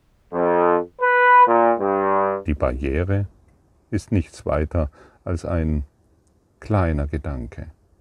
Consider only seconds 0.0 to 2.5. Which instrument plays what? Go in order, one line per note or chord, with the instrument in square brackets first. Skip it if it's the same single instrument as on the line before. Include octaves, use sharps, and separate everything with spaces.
[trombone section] F2
B4
A#2
G2